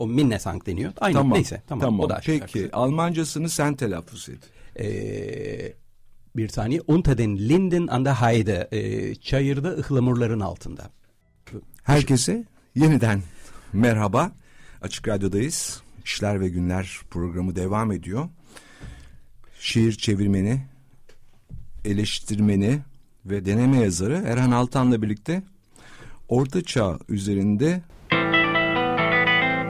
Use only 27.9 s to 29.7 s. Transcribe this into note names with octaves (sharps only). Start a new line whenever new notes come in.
A2 E3 G3 C4 C5
E4 E5
D4 D5
E4 E5
B3 B4
A2 E3 G3 A3 A4
B3 B4
B3 B4
C4 C5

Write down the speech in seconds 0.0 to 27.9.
o Minne Sang deniyor. Aynı Tamam, neyse. Tamam, tamam. O da Peki, şarkısı. Almancasını sen telaffuz et. Ee, bir saniye. Unter den Linden an der Heide. Ee, çayırda ıhlamurların altında. Herkese yeniden merhaba. Açık Radyo'dayız. İşler ve Günler programı devam ediyor. Şiir çevirmeni, eleştirmeni ve deneme yazarı Erhan Altan'la birlikte Orta Çağ üzerinde